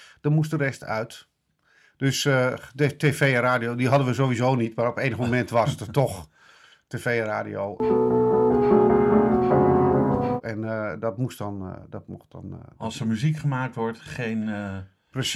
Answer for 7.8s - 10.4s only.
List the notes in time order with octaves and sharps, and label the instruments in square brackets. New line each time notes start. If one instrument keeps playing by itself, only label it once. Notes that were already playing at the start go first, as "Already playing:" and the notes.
Already playing: [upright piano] B1 [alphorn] A4
[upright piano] B2 F#3 B3
[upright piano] B1 [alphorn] A4
[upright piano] B2 F#3 B3
[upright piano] C#2 [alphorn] G#4
[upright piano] B2 F#3 A3 D4
[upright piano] C#2 [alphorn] G#4
[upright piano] B2 F#3 A3 D4
[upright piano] F1 [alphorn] F#4
[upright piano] F2 C#3 G#3 D4
F1
F2 C#3 G#3 D4
[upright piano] A1 [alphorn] B3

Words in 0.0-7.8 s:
dan moest de rest uit. Dus eh, de tv en radio, die hadden we sowieso niet, maar op enig moment was het er toch tv en radio.